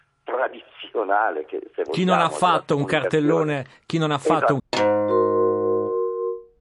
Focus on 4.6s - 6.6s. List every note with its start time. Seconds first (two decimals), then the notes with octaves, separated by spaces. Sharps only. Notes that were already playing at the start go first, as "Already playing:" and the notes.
4.73 D#2 G#2
5.08 F#4 A#4 C6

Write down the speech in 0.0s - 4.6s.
tradizionale che se vogliamo, chi non ha fatto un cartellone, chi non ha fatto un